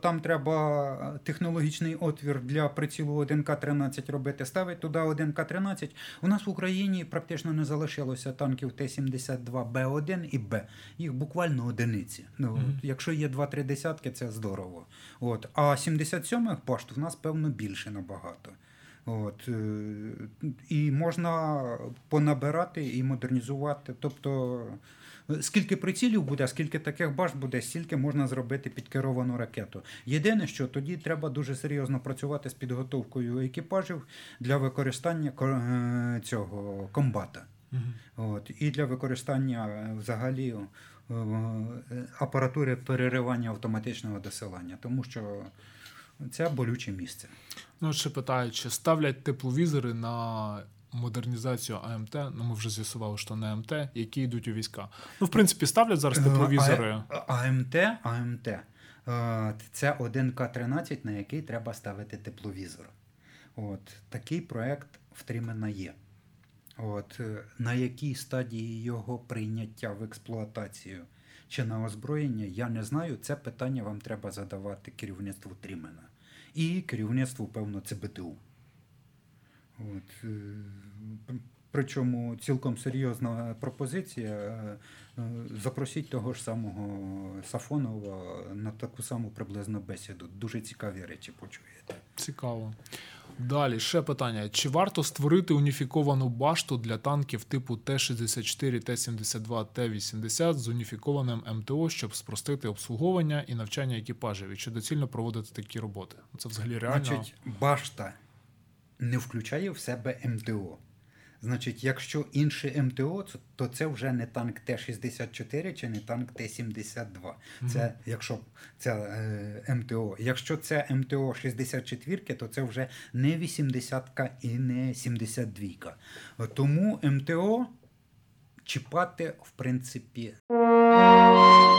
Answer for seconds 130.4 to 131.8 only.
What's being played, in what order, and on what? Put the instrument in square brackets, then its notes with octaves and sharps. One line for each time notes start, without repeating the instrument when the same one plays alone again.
[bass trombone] A#3
[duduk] F#3 [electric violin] A#5
[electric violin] C6